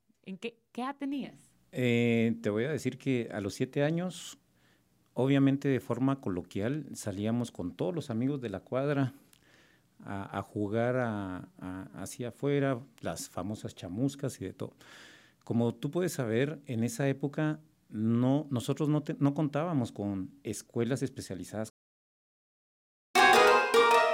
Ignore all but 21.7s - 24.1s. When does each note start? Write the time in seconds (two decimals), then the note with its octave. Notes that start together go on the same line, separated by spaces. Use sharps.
23.15 F#4 G4 C5 G#5
23.33 G#4 A#4 B4 D#5
23.47 C5
23.74 A#4 D6
23.91 D#5 E5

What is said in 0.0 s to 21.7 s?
¿En qué, qué edad tenías? Eh, te voy a decir que a los siete años, obviamente de forma coloquial, salíamos con todos los amigos de la cuadra a, jugar hacia afuera, las famosas chamuscas y de todo. Como tú puedes saber, en esa época no, nosotros no, no, contábamos con escuelas especializadas